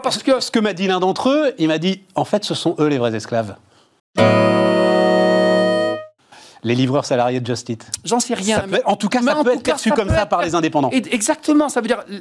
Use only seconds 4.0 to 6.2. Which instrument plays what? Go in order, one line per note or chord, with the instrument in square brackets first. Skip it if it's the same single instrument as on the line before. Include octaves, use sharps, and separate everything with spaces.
[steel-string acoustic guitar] A2 B3 [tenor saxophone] F#3 [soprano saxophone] D#5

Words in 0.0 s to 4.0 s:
Parce que... Ce que m'a dit l'un d'entre eux, il m'a dit, en fait, ce sont eux les vrais esclaves